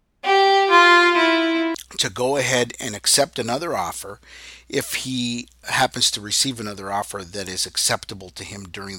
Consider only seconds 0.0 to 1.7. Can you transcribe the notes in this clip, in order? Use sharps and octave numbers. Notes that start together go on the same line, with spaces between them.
G4
F4
E4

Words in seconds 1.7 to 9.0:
to go ahead and accept another offer if he happens to receive another offer that is acceptable to him during